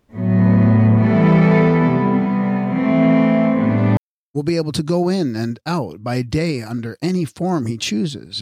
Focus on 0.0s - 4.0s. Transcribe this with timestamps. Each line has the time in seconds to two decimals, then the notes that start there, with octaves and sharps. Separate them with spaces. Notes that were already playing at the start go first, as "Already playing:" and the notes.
0.13 A2 F#3 B3
0.99 E3 G3 B3 E4 A4
1.86 C3 G3 B3
2.73 E3 A3 C4
3.60 A2 G3 B3 D4 G4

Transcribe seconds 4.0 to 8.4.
will be able to go in and out by day under any form he chooses